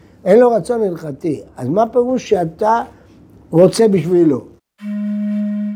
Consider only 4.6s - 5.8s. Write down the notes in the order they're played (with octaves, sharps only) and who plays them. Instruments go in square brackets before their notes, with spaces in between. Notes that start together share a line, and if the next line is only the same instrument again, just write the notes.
[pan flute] G#3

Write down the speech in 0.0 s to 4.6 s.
אין לו רצון הלכתי. אז מה פירוש שאתה רוצה בשבילו?